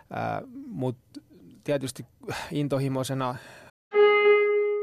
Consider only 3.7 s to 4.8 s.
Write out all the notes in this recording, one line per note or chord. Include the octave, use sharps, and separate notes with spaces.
G#4